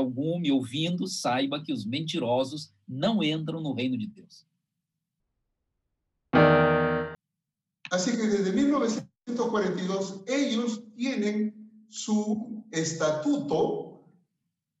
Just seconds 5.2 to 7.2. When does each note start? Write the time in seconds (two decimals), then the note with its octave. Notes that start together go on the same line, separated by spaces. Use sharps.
6.33 E2 D#3 D5